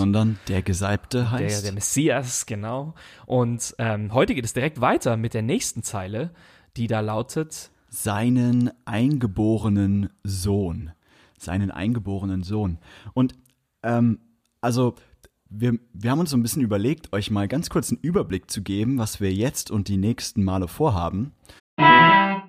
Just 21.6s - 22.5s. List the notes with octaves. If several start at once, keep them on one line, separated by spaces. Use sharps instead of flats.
D3 E4
B2
E3
G3